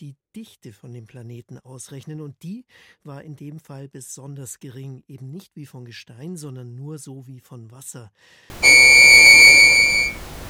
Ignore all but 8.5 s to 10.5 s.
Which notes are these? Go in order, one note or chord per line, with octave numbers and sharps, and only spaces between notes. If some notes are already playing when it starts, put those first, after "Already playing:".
C#7 D7